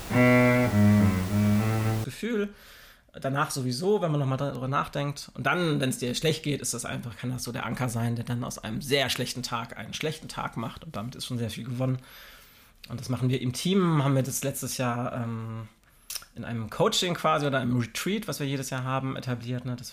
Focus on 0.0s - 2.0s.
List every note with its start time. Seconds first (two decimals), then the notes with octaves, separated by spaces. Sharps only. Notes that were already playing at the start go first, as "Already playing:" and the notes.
0.11 B2
0.70 G#2
1.00 F#2
1.30 G#2
1.59 A2